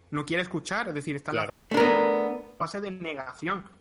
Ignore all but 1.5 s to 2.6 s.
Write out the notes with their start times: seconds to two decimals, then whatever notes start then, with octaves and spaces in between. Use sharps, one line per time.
1.71 A3
1.74 D4
1.77 A#4
1.80 B3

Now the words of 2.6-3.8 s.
la fase de negación.